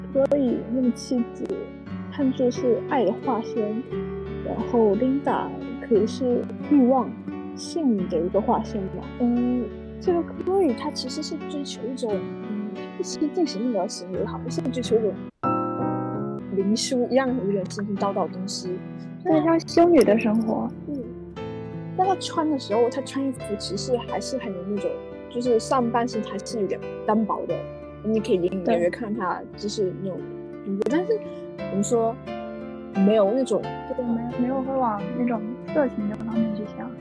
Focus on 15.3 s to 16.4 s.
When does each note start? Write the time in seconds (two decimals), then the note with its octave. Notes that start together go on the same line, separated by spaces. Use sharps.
15.43 A#2 G3 C4 D#4 E6
15.78 B2 G3 C4 D#4
16.13 C#3 F3 G#3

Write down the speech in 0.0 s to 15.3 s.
可以用妻子看作是爱的化身，然后琳达可以是欲望、性的一个化身吧。嗯，这个可以，它其实是追求一种。是进行医疗行为好，不是追求一种